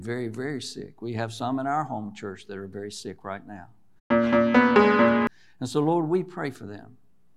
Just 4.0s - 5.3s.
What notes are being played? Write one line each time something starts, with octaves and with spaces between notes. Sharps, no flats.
A#2
A#2
B3
G#3
A#2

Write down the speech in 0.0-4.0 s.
very, very sick. We have some in our home church that are very sick right now.